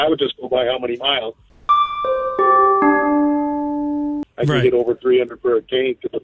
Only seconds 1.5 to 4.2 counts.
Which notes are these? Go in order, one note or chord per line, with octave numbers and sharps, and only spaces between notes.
D6
C5
G4
D4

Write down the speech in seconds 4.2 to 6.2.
I could Right. get over 300 for a tank.